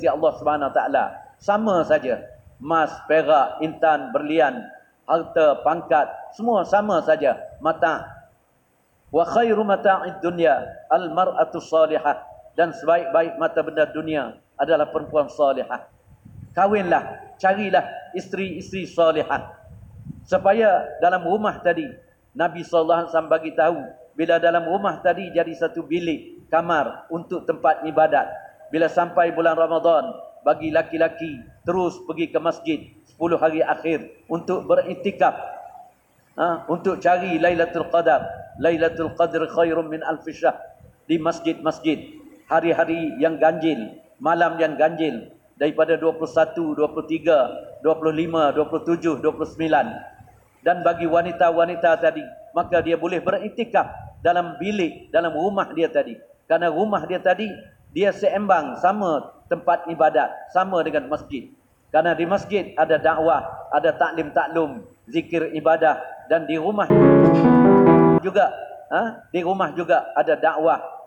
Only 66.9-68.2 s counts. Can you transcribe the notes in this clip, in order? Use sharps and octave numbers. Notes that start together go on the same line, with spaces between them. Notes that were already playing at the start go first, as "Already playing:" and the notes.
Already playing: D3 F3 G3 G#3
C#4
E3
B3
G3
E3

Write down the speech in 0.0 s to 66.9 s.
Allah Subhanahu taala. Sama saja. Emas, perak, intan, berlian, harta, pangkat, semua sama saja. Mata' wa khairu mata'id dunya al-mar'atu salihah dan sebaik-baik mata benda dunia adalah perempuan salihah. Kawinlah, carilah isteri-isteri salihah. Supaya dalam rumah tadi, Nabi SAW bagi tahu, bila dalam rumah tadi jadi satu bilik, kamar untuk tempat ibadat. Bila sampai bulan Ramadan, bagi laki-laki terus pergi ke masjid 10 hari akhir untuk beritikaf. Ha, untuk cari Lailatul Qadar. Lailatul Qadr khairun min alfisah. Di masjid-masjid. Hari-hari yang ganjil malam yang ganjil daripada 21, 23, 25, 27, 29 dan bagi wanita-wanita tadi maka dia boleh beriktikaf dalam bilik dalam rumah dia tadi kerana rumah dia tadi dia seimbang sama tempat ibadat sama dengan masjid kerana di masjid ada dakwah ada taklim taklum zikir ibadah. Dan di rumah